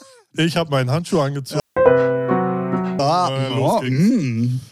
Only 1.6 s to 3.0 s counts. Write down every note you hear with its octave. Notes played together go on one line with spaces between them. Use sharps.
C5
C3 B4
F#3 C4 F#4
F#3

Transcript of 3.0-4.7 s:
Ja, äh, oh, mm.